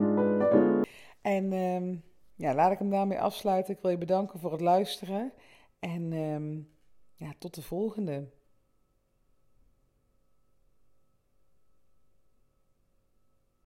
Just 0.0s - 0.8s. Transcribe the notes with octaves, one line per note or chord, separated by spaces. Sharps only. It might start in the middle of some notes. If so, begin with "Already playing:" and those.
Already playing: G#2 G#3 D4 F4
B4
D5
D3 G#3 B3 F4 C#5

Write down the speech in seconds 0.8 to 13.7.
En um, ja, laat ik hem daarmee afsluiten. Ik wil je bedanken voor het luisteren. En um, ja, tot de volgende.